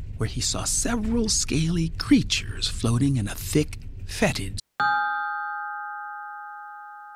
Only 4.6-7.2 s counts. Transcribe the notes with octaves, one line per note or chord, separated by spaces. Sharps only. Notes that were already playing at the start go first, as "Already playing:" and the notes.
G#5 D#6 F6 G6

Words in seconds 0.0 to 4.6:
where he saw several scaly creatures floating in a thick, fetid